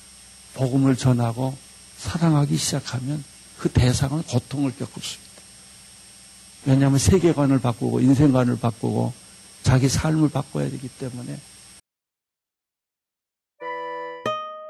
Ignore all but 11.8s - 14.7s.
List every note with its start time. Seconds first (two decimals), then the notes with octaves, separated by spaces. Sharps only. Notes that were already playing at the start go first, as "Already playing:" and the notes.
13.61 E3 D5 B5
14.26 D#5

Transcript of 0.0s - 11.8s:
복음을 전하고 사랑하기 시작하면 그 대상은 고통을 겪을 수. 왜냐하면 세계관을 바꾸고 인생관을 바꾸고 자기 삶을 바꿔야 되기 때문에